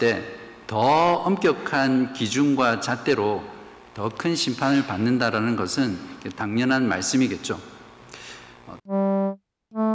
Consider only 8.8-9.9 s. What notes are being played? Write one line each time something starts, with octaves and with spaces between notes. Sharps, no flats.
G3
A3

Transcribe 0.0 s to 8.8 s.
때더 엄격한 기준과 잣대로 더큰 심판을 받는다라는 것은 당연한 말씀이겠죠. 어,